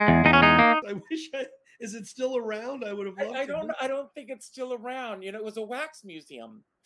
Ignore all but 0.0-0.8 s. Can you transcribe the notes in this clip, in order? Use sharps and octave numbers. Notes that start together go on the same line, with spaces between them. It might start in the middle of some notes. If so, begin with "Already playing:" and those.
Already playing: G#3
E2
E2 D#4
C#4
G#3 D#4
A#3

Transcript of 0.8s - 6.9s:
I wish I is it still around? I would have loved. I, I don't. I don't think it's still around. You know, it was a wax museum,